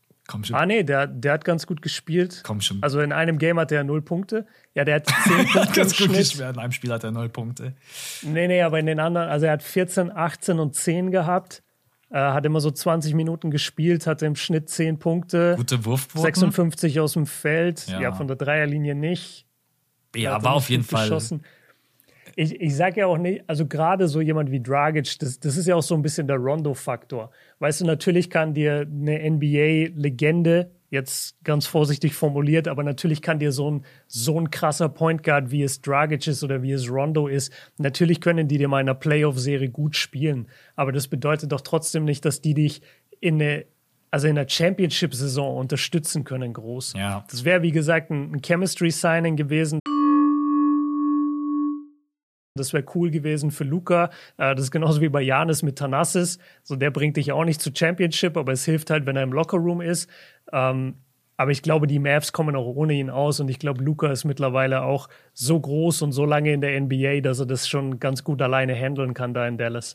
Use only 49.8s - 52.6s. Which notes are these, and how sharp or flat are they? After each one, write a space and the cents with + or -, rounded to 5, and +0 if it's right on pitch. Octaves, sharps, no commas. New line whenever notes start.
D4 +0 C#6 +0